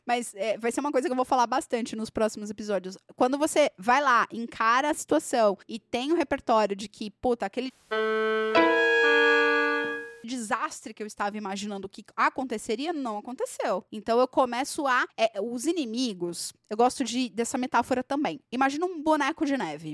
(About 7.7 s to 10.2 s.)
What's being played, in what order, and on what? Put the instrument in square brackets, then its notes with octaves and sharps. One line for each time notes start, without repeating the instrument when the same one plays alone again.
[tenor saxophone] A3
[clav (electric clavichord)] E4 B4 E5 [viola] A#4 G#5
[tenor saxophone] D4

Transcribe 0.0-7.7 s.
mas é, vai ser uma coisa que eu vou falar bastante nos próximos episódios. Quando você vai lá, encara a situação e tem o repertório de que, puta, aquele